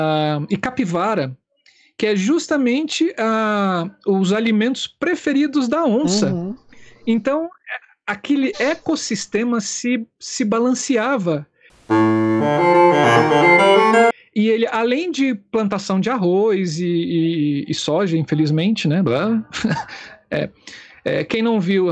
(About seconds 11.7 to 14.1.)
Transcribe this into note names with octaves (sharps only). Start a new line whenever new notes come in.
A2
D3
F3
F3
D3
A#2
D#3
D3
F3
G3
A3
A#3